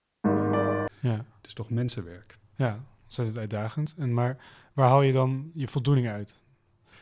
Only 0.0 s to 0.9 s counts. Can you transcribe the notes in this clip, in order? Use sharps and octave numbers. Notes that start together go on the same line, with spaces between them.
G#1 G#2 G3
D5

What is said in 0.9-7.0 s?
Ja. Het is toch mensenwerk. Ja, ontzettend uitdagend. En maar waar haal je dan je voldoening uit?